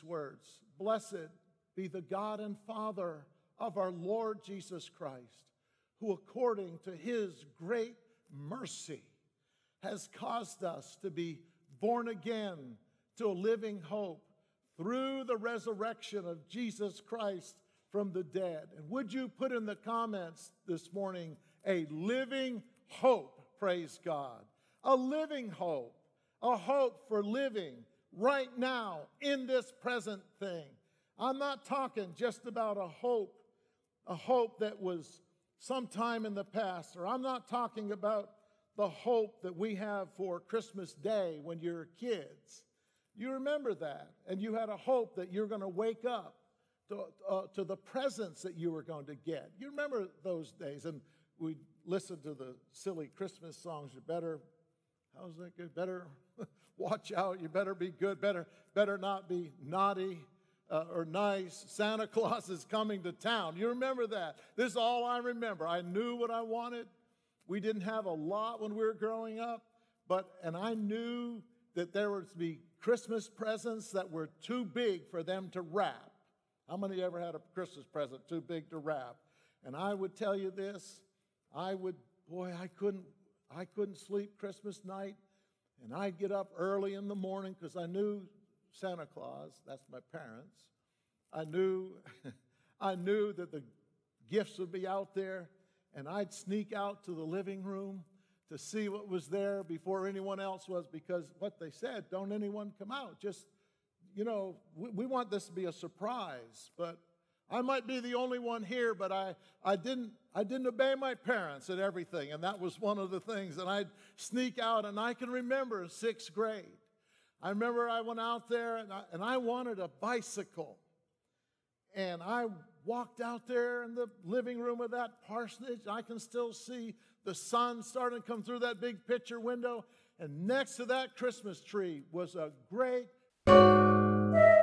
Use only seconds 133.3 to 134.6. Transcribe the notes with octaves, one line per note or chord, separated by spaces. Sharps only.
G#2 F#4 C#5 D5 C#6
D#5 E5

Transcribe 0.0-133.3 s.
words Blessed be the God and Father of our Lord Jesus Christ, who according to his great mercy has caused us to be born again to a living hope through the resurrection of Jesus Christ from the dead. And would you put in the comments this morning a living hope? Praise God. A living hope. A hope for living right now in this present thing. I'm not talking just about a hope, a hope that was sometime in the past, or I'm not talking about the hope that we have for Christmas Day when you're kids. You remember that, and you had a hope that you're going to wake up to, uh, to the presents that you were going to get. You remember those days, and we listened to the silly Christmas songs. You better, how's that good? Better watch out. You better be good. Better, better not be naughty. Uh, or nice, Santa Claus is coming to town. You remember that? This is all I remember. I knew what I wanted. We didn't have a lot when we were growing up, but, and I knew that there would be Christmas presents that were too big for them to wrap. How many ever had a Christmas present too big to wrap? And I would tell you this, I would, boy, I couldn't, I couldn't sleep Christmas night, and I'd get up early in the morning because I knew Santa Claus, that's my parents. I knew, I knew that the gifts would be out there, and I'd sneak out to the living room to see what was there before anyone else was because what they said, don't anyone come out. Just, you know, we, we want this to be a surprise, but I might be the only one here, but I, I, didn't, I didn't obey my parents at everything, and that was one of the things. And I'd sneak out, and I can remember sixth grade. I remember I went out there and I, and I wanted a bicycle. And I walked out there in the living room of that parsonage. I can still see the sun starting to come through that big picture window. And next to that Christmas tree was a great